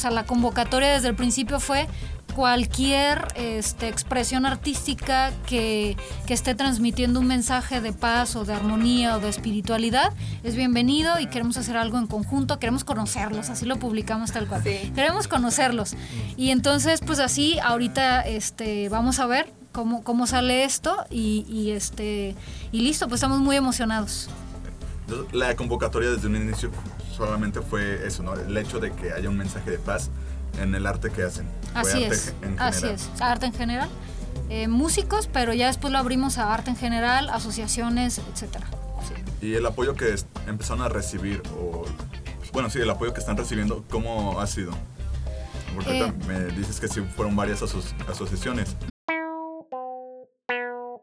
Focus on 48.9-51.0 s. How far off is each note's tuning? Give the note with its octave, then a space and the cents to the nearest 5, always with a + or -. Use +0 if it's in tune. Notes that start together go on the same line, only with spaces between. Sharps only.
E4 -40
C4 -45
B3 -25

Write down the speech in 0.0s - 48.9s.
sea, la convocatoria desde el principio fue cualquier este, expresión artística que, que esté transmitiendo un mensaje de paz o de armonía o de espiritualidad es bienvenido y queremos hacer algo en conjunto, queremos conocerlos, así lo publicamos tal cual. Queremos conocerlos. Y entonces, pues así, ahorita este, vamos a ver cómo, cómo sale esto y, y, este, y listo, pues estamos muy emocionados. La convocatoria desde un inicio solamente fue eso, ¿no? El hecho de que haya un mensaje de paz en el arte que hacen. Fue Así arte es, en así es, arte en general. Eh, músicos, pero ya después lo abrimos a arte en general, asociaciones, etcétera. Y el apoyo que empezaron a recibir, o bueno, sí, el apoyo que están recibiendo, ¿cómo ha sido? Porque Eh. me dices que sí fueron varias aso- asociaciones.